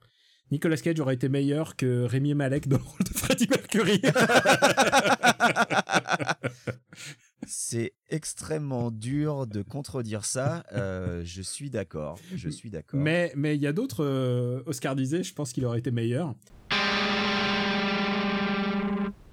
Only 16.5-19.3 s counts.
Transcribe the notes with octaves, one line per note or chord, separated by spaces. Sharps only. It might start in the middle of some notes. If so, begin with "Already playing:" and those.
G3 G#3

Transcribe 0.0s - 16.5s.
Nicolas Cage aurait été meilleur que Rémi Malek dans le rôle de Freddie Mercury. C'est extrêmement dur de contredire ça. Euh, je suis d'accord. Je suis d'accord. mais mais il y a d'autres euh, Oscarisés, je pense qu'il aurait été meilleur.